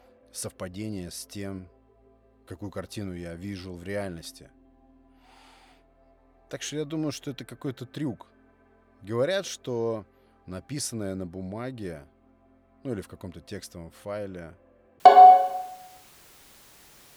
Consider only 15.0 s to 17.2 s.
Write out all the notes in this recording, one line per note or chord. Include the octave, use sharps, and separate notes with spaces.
C#5 F#5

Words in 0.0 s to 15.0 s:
совпадение с тем, какую картину я вижу в реальности. Так что я думаю, что это какой-то трюк. Говорят, что написанное на бумаге, ну или в каком-то текстовом файле,